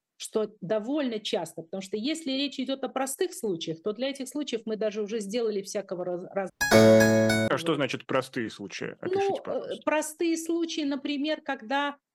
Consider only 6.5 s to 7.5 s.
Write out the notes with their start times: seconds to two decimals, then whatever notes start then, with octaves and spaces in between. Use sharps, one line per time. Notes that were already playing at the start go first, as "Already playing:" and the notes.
6.61 G#5
6.71 A2 F#3 A3 F#5
7.00 G#5
7.30 F#5